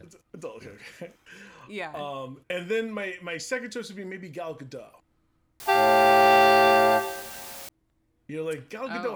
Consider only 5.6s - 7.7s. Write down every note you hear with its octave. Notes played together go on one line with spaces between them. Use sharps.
A2 G4 F5 A5